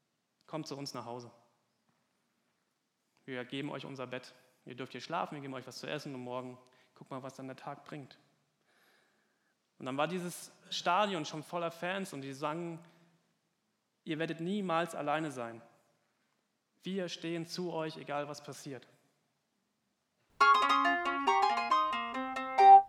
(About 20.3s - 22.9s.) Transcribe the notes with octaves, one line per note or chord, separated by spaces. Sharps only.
G#4 C#6 F6
C6 D#6
C#4
C6 D#6
F4
C#4
G4 A#5 C#6
G#5 C6
A#3
G#5 C6
D#4 C6 D#6
A#3
C4
C4
G4 G5 A#5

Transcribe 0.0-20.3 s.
Kommt zu uns nach Hause. Wir geben euch unser Bett. Ihr dürft hier schlafen, wir geben euch was zu essen und morgen guck mal, was dann der Tag bringt. Und dann war dieses Stadion schon voller Fans und die sangen, ihr werdet niemals alleine sein. Wir stehen zu euch, egal was passiert.